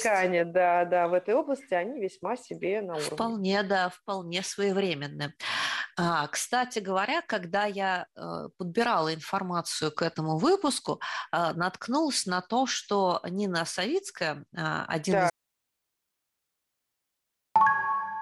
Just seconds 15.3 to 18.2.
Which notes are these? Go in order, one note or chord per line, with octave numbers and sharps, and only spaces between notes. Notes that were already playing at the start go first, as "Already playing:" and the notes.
A5
C#6
G#6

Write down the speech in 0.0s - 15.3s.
искания, да, да, в этой области, они весьма себе на уровне. Вполне, да, вполне своевременны. А, кстати говоря, когда я э, подбирала информацию к этому выпуску, э, наткнулась на то, что Нина Савицкая, э, один да.